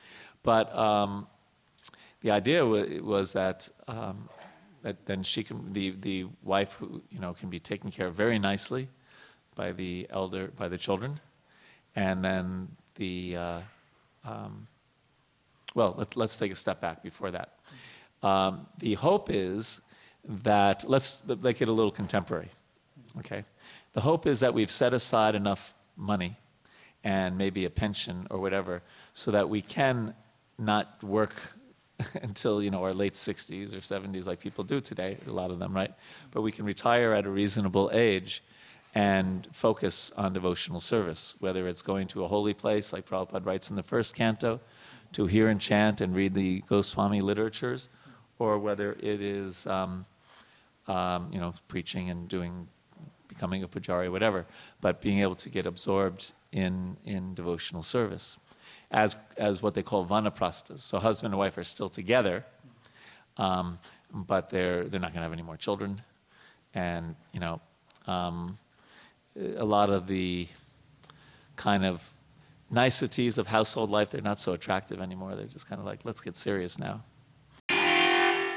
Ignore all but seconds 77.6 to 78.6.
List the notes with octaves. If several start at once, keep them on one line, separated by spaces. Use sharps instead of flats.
F4 G4